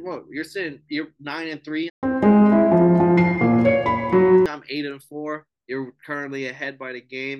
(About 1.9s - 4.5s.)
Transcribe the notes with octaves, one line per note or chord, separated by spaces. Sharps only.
C4
G#3
E4
F3
F3
C7
A#2
C#5
B5
F#3